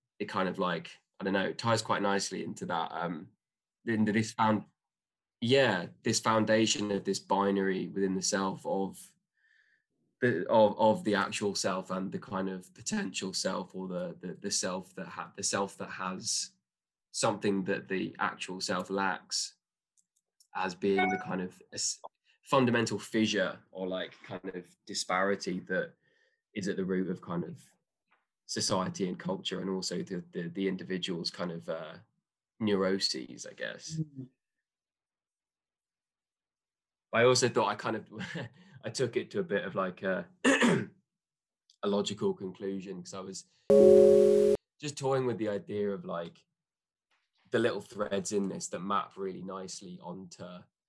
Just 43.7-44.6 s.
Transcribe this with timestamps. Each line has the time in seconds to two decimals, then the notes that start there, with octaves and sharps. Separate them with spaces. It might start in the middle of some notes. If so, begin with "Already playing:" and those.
Already playing: G#3 C#5
43.80 F#4